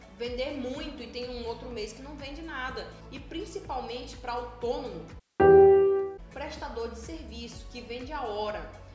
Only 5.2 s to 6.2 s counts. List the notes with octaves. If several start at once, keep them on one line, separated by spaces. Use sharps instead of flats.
E2 G4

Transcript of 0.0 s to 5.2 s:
vender muito e tem um outro mês que não vende nada. E principalmente para autônomo,